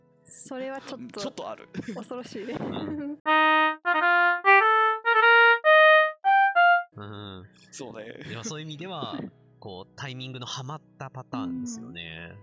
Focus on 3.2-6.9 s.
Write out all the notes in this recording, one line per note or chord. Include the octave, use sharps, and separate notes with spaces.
D#4
F4
D#4
F4
G4
A4
A#4
A4
A#4
D#5
G5
F5